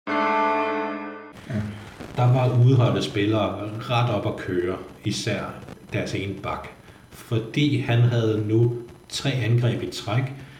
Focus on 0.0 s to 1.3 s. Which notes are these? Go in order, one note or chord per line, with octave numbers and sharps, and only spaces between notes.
G#2 A3 D4 F#6 C7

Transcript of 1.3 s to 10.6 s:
Ja der var udholdte spillere ret op at køre, især deres ene bak. Fordi han havde nu tre angreb i træk,